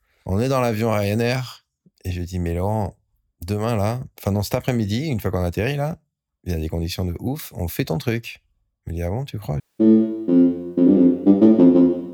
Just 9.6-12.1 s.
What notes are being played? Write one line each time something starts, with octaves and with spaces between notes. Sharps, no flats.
A2
F2
F2
G2
F2
G2
A2
F2
F2